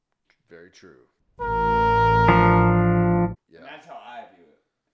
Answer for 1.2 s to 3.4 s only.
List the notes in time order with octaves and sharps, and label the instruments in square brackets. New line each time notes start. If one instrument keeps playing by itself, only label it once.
[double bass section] A1 [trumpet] A#4
[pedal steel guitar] F3 D4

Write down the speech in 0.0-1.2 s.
Very true.